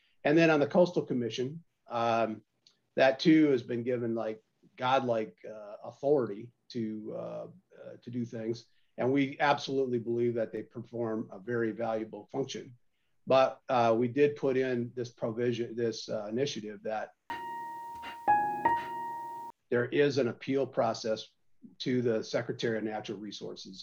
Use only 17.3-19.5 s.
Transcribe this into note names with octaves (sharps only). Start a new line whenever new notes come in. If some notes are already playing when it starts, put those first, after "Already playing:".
Already playing: A#5
G#5
A#5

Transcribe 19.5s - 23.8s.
there is an appeal process to the Secretary of Natural Resources.